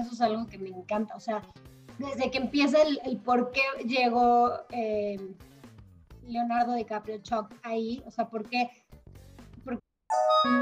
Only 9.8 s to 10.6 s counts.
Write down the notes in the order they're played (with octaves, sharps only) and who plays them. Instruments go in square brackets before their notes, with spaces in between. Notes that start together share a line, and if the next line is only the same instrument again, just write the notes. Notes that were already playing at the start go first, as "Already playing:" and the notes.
[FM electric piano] D#5 F#5 A5
[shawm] D#6
[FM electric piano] B3 [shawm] C#5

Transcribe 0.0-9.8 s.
eso es algo que me encanta. O sea, desde que empieza el, por qué llegó eh, Leonardo DiCaprio Chuck ahí, o sea, por qué ¿por